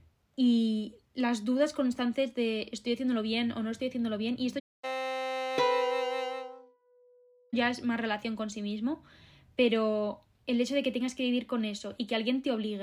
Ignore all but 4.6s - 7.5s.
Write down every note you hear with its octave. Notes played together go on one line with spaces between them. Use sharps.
C4
B4